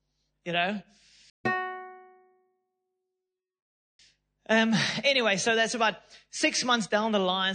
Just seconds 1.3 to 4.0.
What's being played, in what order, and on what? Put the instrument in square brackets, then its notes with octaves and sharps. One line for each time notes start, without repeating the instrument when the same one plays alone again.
[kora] F#4 F#5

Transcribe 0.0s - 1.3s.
You know?